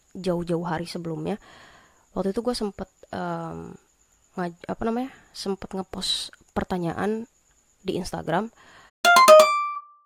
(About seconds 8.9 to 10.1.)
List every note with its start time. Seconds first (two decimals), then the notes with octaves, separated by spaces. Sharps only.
9.05 F5
9.16 C6
9.28 D#5
9.40 D6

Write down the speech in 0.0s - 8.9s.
jauh-jauh hari sebelumnya. Waktu itu gue sempet um, apa namanya sempet ngepost pertanyaan di Instagram